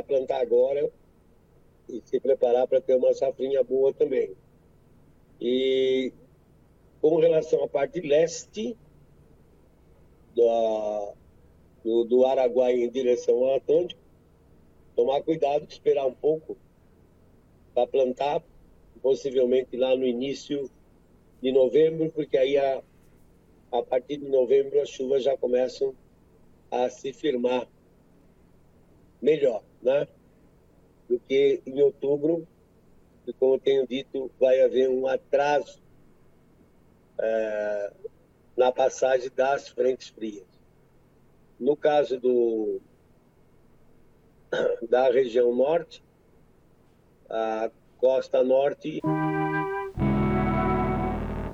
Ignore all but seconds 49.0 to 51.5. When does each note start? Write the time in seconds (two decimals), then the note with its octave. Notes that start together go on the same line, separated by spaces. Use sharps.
49.04 D#3 D#4 G4 B5
49.97 D#1 C#2 C#3 G#3 E4 F#4 F#5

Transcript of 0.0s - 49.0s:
a plantar agora e se preparar para ter uma safrinha boa também. E com relação à parte leste do, do, do Araguaia em direção ao Atlântico, tomar cuidado, esperar um pouco para plantar, possivelmente lá no início de novembro, porque aí a, a partir de novembro as chuvas já começam a se firmar melhor, né? Do que em outubro, e como eu tenho dito, vai haver um atraso é, na passagem das frentes frias. No caso do, da região norte, a costa norte,